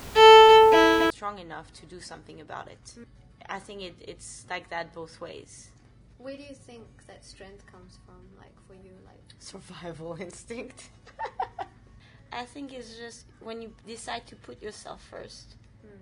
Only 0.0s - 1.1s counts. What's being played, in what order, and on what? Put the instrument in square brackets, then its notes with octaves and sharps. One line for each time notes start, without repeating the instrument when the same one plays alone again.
[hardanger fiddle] A4
E4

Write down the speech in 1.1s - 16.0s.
strong enough to do something about it Mm. i think it, it's like that both ways Where do you think that strength comes from, like for you? Like, survival instinct i think it's just when you decide to put yourself first mm.